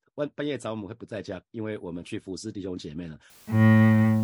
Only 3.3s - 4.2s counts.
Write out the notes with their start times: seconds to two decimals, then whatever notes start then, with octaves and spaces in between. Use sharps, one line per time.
3.51 A2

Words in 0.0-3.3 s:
半半夜找我们会不在家，因为我们去服侍弟兄姐妹了。